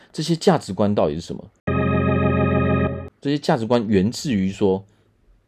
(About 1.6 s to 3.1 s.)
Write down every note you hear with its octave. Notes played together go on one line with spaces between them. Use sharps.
F2 C3 F#3 G#3 G#4 D#5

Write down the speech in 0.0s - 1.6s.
这些价值观到底是什么？